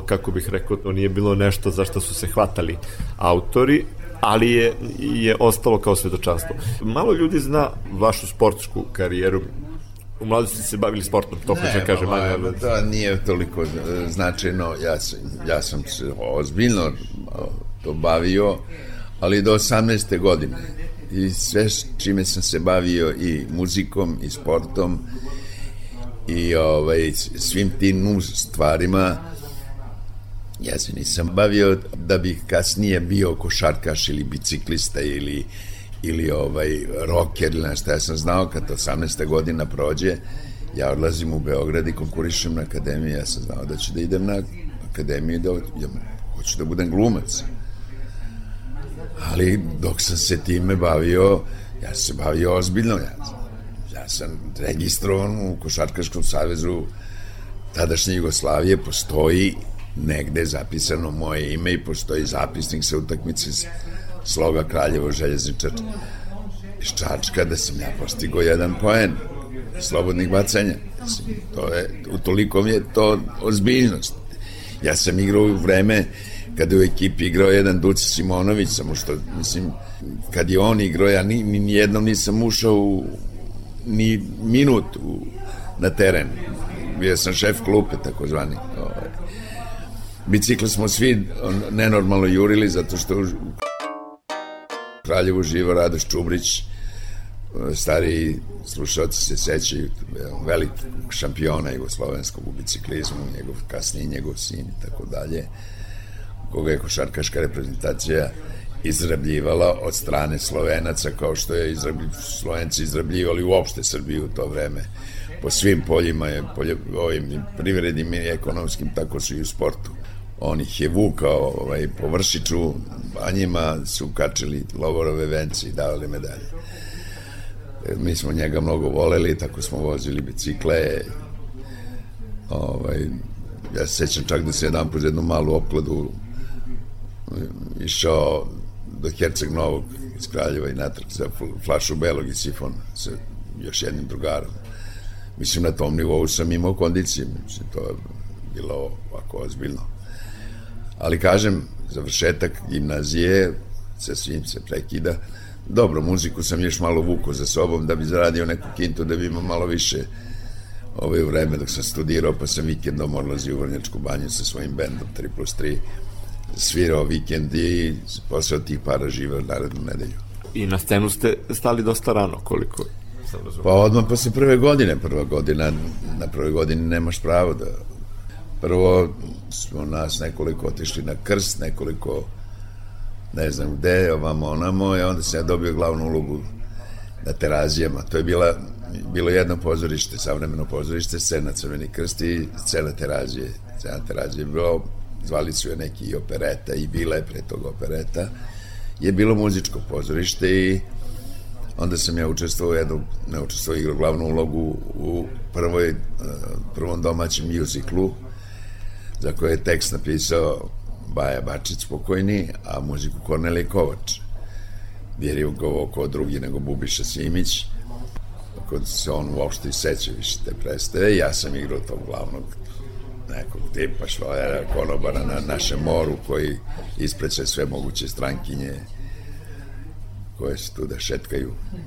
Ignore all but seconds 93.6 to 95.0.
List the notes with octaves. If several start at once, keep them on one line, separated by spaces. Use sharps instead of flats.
D5 E5
D3 D#4 C#5
B2 G3 D#4
B2 A#3 D#4 F4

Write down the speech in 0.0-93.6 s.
kako bih rekao, to nije bilo nešto za što su se hvatali autori, ali je, je ostalo kao svedočanstvo. Malo ljudi zna vašu sportsku karijeru, u mladosti se bavili sportom, to hoće da kaže Manja. To nije toliko značajno, ja sam, ja sam se ozbiljno to bavio, ali do 18. godine. I sve čime sam se bavio i muzikom i sportom i ovaj, svim tim stvarima ja se nisam bavio da bih kasnije bio košarkaš ili biciklista ili ili ovaj rocker ili nešto. Ja sam znao kad 18. godina prođe, ja odlazim u Beograd i konkurišem na akademiji. Ja sam znao da ću da idem na akademiju da ja, hoću da budem glumac ali dok sam se time bavio, ja sam se bavio ozbiljno, ja, ja sam registrovan u Košarkaškom savezu tadašnje Jugoslavije, postoji negde zapisano moje ime i postoji zapisnik sa utakmice sloga Kraljevo željezničar iz Čačka da sam ja postigo jedan poen slobodnih bacanja. To je, u toliko mi je to ozbiljnost. Ja sam igrao u vreme kada je u ekipi igrao jedan Duci Simonović, samo što, mislim, kad je on igrao, ja ni, ni jednom nisam ušao u, ni minut u, na teren. Bio sam šef klupe, takozvani. Ovaj. Bicikle smo svi nenormalno jurili, zato što u